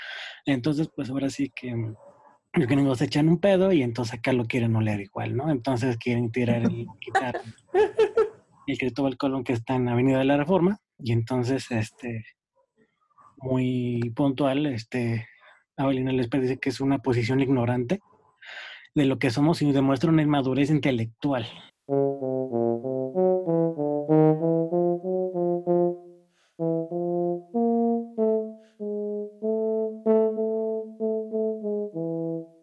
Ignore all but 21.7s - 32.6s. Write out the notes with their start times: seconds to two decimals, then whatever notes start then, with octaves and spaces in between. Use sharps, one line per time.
21.90 C#3
22.21 C3
22.51 A#2
22.84 C3
23.15 F#3
23.47 E3
23.78 D3
24.09 D#3
24.41 E3
24.72 F3
25.04 F#3
25.34 F3
25.67 F3
26.60 E3
26.92 F3
27.55 A#3
28.18 A3
28.81 G#3
29.43 A3
30.06 A3
30.37 A3
31.00 A3
31.32 A3
31.63 G#3
31.95 E3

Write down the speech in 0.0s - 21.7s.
Entonces, pues ahora sí que los gringos echan un pedo y entonces acá lo quieren oler igual, ¿no? Entonces quieren tirar el, quitar el Cristóbal Colón que está en Avenida de la Reforma y entonces, este, muy puntual, este, Avelina Lesper dice que es una posición ignorante de lo que somos y demuestra una inmadurez intelectual,